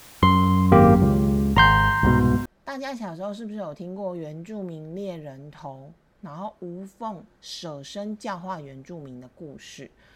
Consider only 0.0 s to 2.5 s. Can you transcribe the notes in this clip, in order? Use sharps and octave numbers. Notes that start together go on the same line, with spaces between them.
F#2 C6
G#1 A#3 G4
C#2
G#1 A#5 C6 G6
C2 G#2 B2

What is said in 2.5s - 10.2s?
大家小时候是不是有听过原住民猎人头，然后吴凤舍身教化原住民的故事？